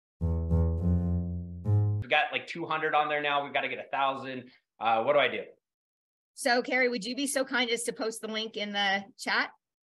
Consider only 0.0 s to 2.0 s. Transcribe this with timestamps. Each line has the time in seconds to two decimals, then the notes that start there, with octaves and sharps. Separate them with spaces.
0.22 E2
0.51 E2
0.79 F2
1.66 G#2